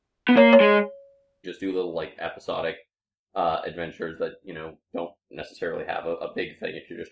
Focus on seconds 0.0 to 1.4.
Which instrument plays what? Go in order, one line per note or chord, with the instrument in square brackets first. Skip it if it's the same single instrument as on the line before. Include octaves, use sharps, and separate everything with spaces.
[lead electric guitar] B3
[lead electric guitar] A#3 [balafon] C#5
[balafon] C#5
[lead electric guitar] G#3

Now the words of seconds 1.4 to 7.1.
just do little like episodic, uh, adventures that, you know, don't necessarily have a, a big thing if you're just